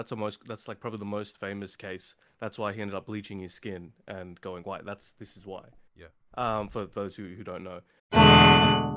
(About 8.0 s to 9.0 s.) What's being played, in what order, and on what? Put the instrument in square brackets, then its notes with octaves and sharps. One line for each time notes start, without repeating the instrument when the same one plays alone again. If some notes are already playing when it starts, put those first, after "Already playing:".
[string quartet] E2 B2 D3 G#3 A3 F#6